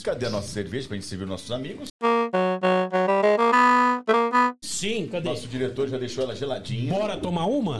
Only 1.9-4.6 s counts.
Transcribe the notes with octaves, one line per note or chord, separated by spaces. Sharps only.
A#3
F#3
F#3
F#3
G3
G#3
A#3
B3
A3
A#3
B3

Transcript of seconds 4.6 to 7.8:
Sim, cadê? Nosso diretor já deixou ela geladinha. Bora tomar uma?